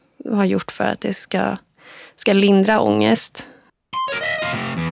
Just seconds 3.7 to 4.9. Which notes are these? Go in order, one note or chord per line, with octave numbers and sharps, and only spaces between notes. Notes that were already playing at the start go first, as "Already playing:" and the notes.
C6
A#4 C#5
D#5 E5
F4 D#5
C3 A3
E2